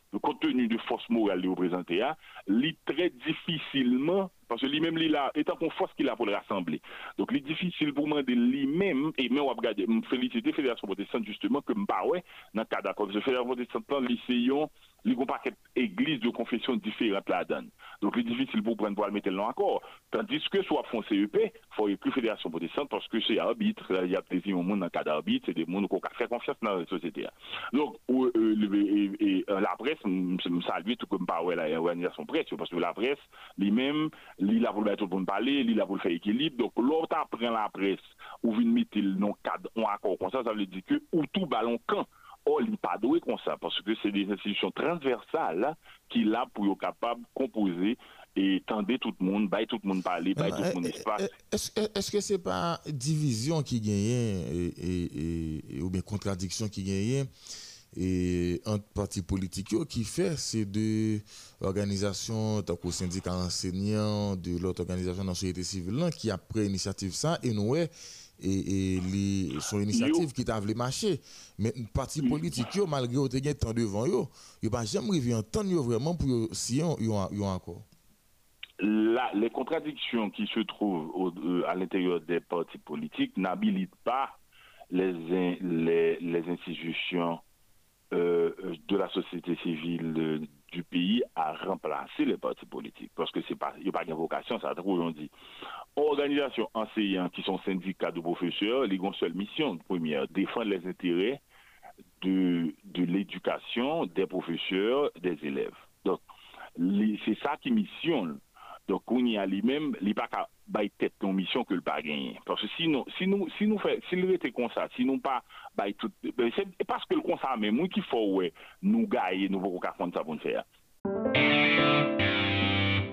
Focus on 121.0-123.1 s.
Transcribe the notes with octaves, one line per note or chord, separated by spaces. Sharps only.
G3
A3
C4
C3 A3 D4
D3
E3
D3 C4 E4
G2
G3 C4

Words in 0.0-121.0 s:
le contenu de force morale de représenter, il très difficilement, parce que lui-même, il a, étant qu'on force qu'il a pour le rassembler. Donc, il est difficile pour moi de lui-même, et même, on va regarder, féliciter Fédération protestante, justement, que pas ouais, dans le cadre d'accord. La Fédération protestante, lycéen, il n'y a pas église de confession différente là-dedans. Donc, il est difficile pour prendre pour le mettre là encore. Tandis que soit font CEP, il faut plus fédération protestante parce que c'est arbitre, il y a plaisir au monde dans le cas d'arbitre, c'est des gens qui ont fait confiance dans la société. Donc, euh, euh, la presse, me salue tout comme par l'organisation presse, parce que la presse, lui-même, il a voulu tout le monde parler, il a voulu faire équilibre. Donc, l'autre apprend la presse, ou vient mettre dans cadre, on accord comme ça, ça veut dire que, ou tout ballon quand Oh, il n'est pas doué comme ça, parce que c'est des institutions transversales qui là pour être capable de composer et tendre tout le monde, tout le monde parler, tout le monde espace. Est-ce que c'est pas division qui gagne et, ou bien contradiction qui gagne et un parti politique qui fait ces deux organisations, tant que syndicat enseignant, de l'autre organisation dans la société civile, qui a pris l'initiative ça, et nous, et, et son initiative qui t'a voulu marcher. Mais un parti politique, malgré que tu temps devant eux, il pas jamais arrivé en temps vraiment pour si on y encore. La, les contradictions qui se trouvent euh, à l'intérieur des partis politiques n'habilitent pas les, les, les institutions euh, de la société civile du pays à remplacer les partis politiques. Parce que c'est pas, il n'y a pas d'invocation, ça a trop on dit. Organisations enseignantes qui sont syndicats de professeurs, ils ont seule mission, première, défendre les intérêts de, de l'éducation des professeurs, des élèves. Donc, c'est ça qui mission. Donc, on y a lui-même, il n'y a pas tête mission que le pas gagner parce que sinon si nous si nous fait si était comme ça si nous pas ben, c'est parce que le comme ça même qui faut ouais nous gagner nous pouvons faire ça pour faire